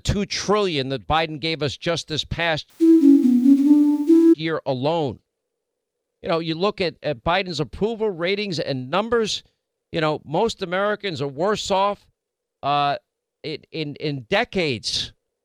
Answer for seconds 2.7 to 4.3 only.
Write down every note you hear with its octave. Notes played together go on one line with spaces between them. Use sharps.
E4
C#4
B3
C#4
C#4
D4
E4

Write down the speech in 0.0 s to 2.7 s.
2 trillion that Biden gave us just this past